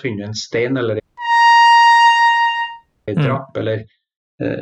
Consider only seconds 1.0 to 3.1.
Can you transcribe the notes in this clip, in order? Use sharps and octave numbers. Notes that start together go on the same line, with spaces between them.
A#5